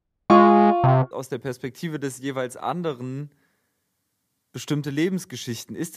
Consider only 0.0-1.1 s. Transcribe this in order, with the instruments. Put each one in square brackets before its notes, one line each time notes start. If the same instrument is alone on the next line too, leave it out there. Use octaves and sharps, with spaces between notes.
[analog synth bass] G#3 [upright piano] F4 C#6
[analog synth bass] C3